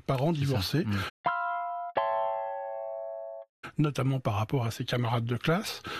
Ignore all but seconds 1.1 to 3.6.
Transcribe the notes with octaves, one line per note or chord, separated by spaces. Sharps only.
F5 B5 C6 E6 F6
C#5 E5 G5 A5 C6